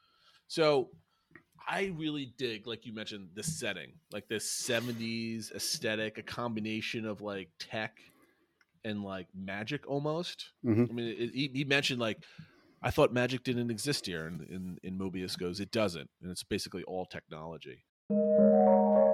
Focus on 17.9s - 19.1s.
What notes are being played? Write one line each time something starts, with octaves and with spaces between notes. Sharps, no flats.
G#3 A#4 D#5
A#4 D#5
G#3 C#5
C#5 F#5
C#5 F#5 A#5
D#5 G#5
C#5